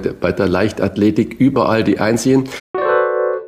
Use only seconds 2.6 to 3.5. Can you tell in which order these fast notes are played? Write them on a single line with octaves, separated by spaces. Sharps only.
F#4 D5 C5 A4 B4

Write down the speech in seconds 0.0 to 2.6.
bei der Leichtathletik überall. Die einzigen,